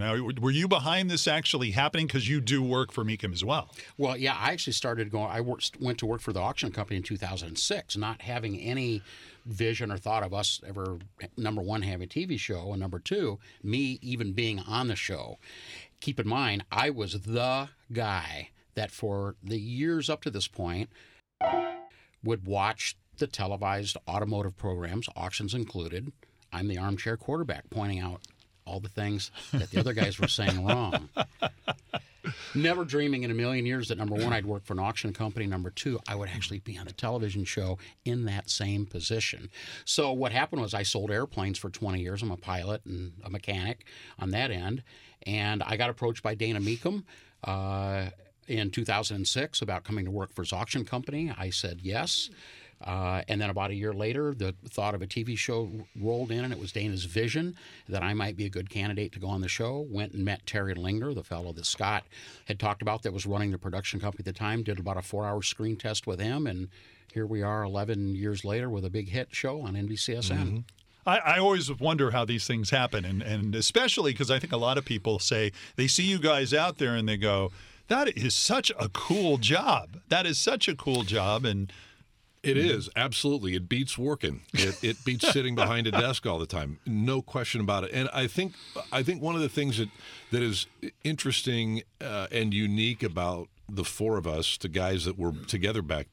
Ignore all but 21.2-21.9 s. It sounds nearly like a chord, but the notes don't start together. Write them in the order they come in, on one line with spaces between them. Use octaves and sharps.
F#5 E5 A#5 G5 F4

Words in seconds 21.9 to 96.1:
would watch the televised automotive programs, auctions included. I'm the armchair quarterback pointing out all the things that the other guys were saying wrong. Never dreaming in a million years that number one, I'd work for an auction company. Number two, I would actually be on a television show in that same position. So what happened was I sold airplanes for 20 years. I'm a pilot and a mechanic on that end, and I got approached by Dana Mecum. Uh, in 2006, about coming to work for his auction company, I said yes. Uh, and then about a year later, the thought of a TV show rolled in, and it was Dana's vision that I might be a good candidate to go on the show. Went and met Terry Lingner, the fellow that Scott had talked about that was running the production company at the time. Did about a four-hour screen test with him, and here we are 11 years later with a big hit show on NBCSN. Mm-hmm. I, I, always wonder how these things happen, and, and especially because I think a lot of people say they see you guys out there and they go, that is such a cool job. That is such a cool job. And it is absolutely. It beats working. It, it beats sitting behind a desk all the time. No question about it. And I think I think one of the things that that is interesting uh, and unique about the four of us, the guys that were together back